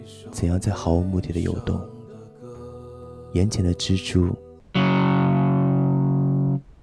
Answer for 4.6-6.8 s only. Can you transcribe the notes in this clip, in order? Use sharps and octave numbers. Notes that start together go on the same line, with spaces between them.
C#3 F#3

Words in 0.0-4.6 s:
怎样在毫无目的的游动，眼前的蜘蛛